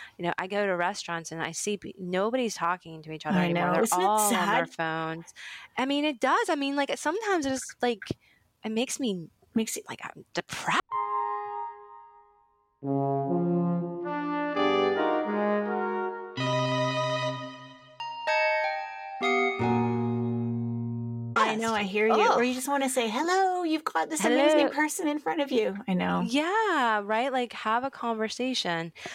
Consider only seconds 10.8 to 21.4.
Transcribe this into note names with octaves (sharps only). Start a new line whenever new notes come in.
G#4 A#5 C6
C#3
F3
D4
G2 B3 G4 G#4 D5
D#4 F4 F#4 A#4
G#3
F#4 A#4
C3 D#5 B5
A#5
D#5 A5 G6 G#6 C#7
G5
B3 G4 F5 D#6 C#7
A#2 F#4 G#5